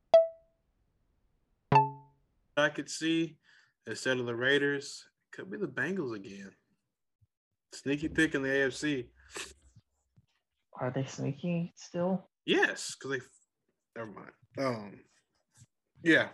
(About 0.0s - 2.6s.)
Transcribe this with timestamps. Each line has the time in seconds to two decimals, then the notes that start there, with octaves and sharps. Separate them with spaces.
0.14 E5
1.72 C#3 A5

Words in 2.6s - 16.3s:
I could see instead of the Raiders could be the Bengals again. Sneaky pick in the AFC. Are they sneaky still? Yes, because they. Never mind. Um. Yeah.